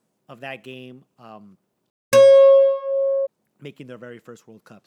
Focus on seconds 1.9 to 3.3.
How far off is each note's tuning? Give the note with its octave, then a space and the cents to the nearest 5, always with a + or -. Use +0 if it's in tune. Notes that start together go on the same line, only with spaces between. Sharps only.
C#5 -25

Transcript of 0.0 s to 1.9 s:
of that game um,